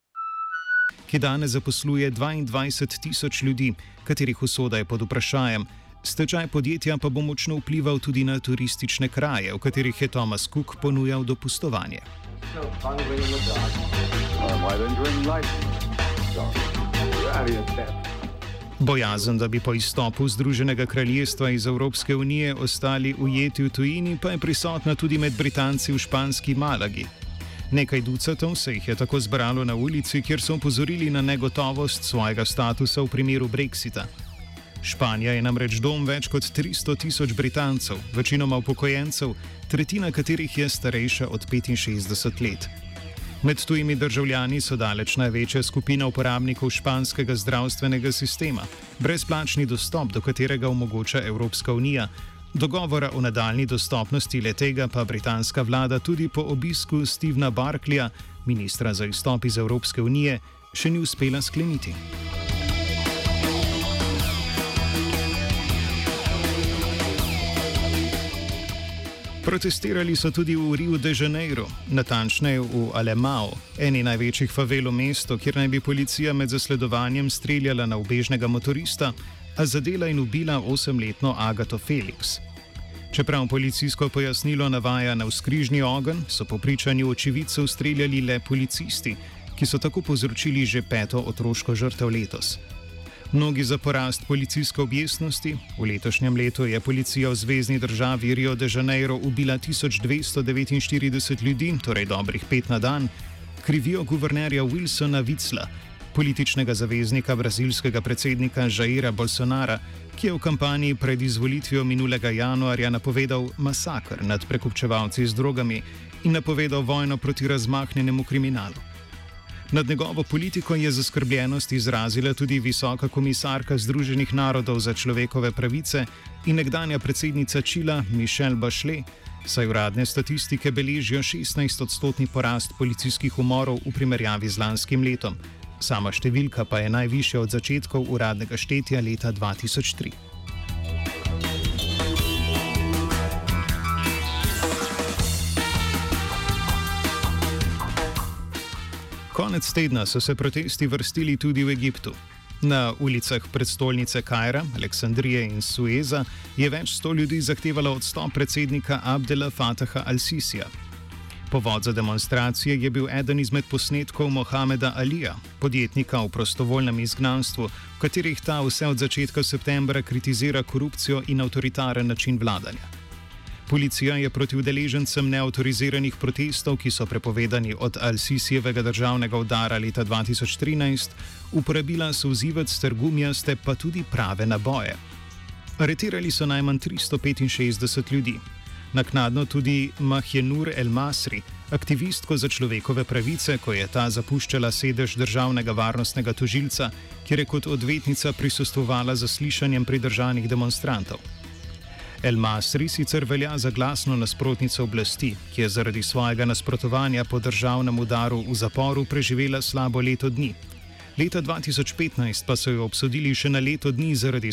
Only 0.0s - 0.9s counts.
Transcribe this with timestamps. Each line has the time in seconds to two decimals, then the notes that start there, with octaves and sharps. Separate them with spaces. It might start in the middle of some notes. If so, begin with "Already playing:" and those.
0.16 E6
0.52 F#6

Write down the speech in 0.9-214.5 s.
ki danes zaposluje 22 tisoč ljudi, katerih usoda je pod vprašanjem. Stečaj podjetja pa bo močno vplival tudi na turistične kraje, v katerih je Thomas Cook ponujal dopustovanje. Bojazen, da bi po izstopu Združenega kraljestva iz Evropske unije ostali ujeti v tujini, pa je prisotna tudi med Britanci v španski Malagi. Nekaj ducatov se jih je tako zbralo na ulici, kjer so upozorili na negotovost svojega statusa v primeru Brexita. Španija je namreč dom več kot 300 tisoč Britancev, večinoma upokojencev, tretjina katerih je starejša od 65 let. Med tujimi državljani so daleč največja skupina uporabnikov španskega zdravstvenega sistema, brezplačni dostop do katerega omogoča Evropska unija. Dogovora o nadaljni dostopnosti letega pa britanska vlada tudi po obisku Stevena Barkleya, ministra za izstop iz Evropske unije, še ni uspela skleniti. Protestirali so tudi v Rio de Janeiro, natančneje v Alemao, eni največjih favel v mestu, kjer naj bi policija med zasledovanjem streljala na ubežnega motorista, a zadela in ubila osemletno Agato Felix. Čeprav policijsko pojasnilo navaja na vzkrižni ogenj, so po pričanju očividcev streljali le policisti, ki so tako povzročili že peto otroško žrtev letos. Mnogi za porast policijske objestnosti. V letošnjem letu je policija v zvezdni državi Rio de Janeiro ubila 1249 ljudi, torej dobrih pet na dan, krivijo guvernerja Wilsona Vicla, političnega zaveznika brazilskega predsednika Jaira Bolsonara, ki je v kampanji pred izvolitvijo minulega januarja napovedal masakr nad prekupčevalci z drogami in napovedal vojno proti razmahnjenemu kriminalu. Nad njegovo politiko je zaskrbljenost izrazila tudi visoka komisarka Združenih narodov za človekove pravice in nekdanja predsednica Čila Mišel Bašle, saj uradne statistike beležijo 16-odstotni porast policijskih umorov v primerjavi z lanskim letom. Sama številka pa je najvišja od začetkov uradnega štetja leta 2003. Konec tedna so se protesti vrstili tudi v Egiptu. Na ulicah predstolnice Kajra, Aleksandrije in Sueza je več sto ljudi zahtevalo odstop predsednika Abdela Fataha al-Sisija. Povod za demonstracije je bil eden izmed posnetkov Mohameda Alija, podjetnika v prostovoljnem izgnanstvu, v katerih ta vse od začetka septembra kritizira korupcijo in avtoritaren način vladanja. Policija je proti udeležencem neautoriziranih protestov, ki so prepovedani od Al-Sisijevega državnega udara leta 2013, uporabila sozivec ter gumijaste, pa tudi prave naboje. Aretirali so najmanj 365 ljudi. naknadno tudi Mahjenur El Masri, aktivistko za človekove pravice, ko je ta zapuščala sedež državnega varnostnega tožilca, kjer je kot odvetnica prisustvovala zaslišanjem pridržanih demonstrantov. El Masri sicer velja za glasno nasprotnico oblasti, ki je zaradi svojega nasprotovanja po državnem udaru v zaporu preživela slabo leto dni. Leta 2015 pa so jo obsodili še na leto dni zaradi